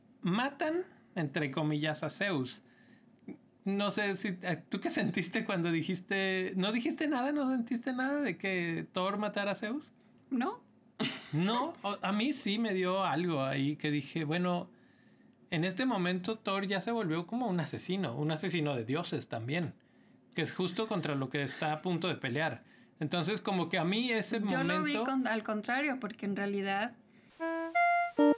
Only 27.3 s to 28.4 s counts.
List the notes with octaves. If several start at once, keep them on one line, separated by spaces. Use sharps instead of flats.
E4
F5
D4 A#4